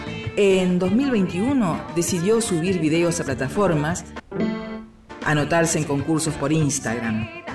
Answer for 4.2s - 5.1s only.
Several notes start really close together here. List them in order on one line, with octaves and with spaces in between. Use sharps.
G3 F3 A3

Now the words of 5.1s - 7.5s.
anotarse en concursos por Instagram.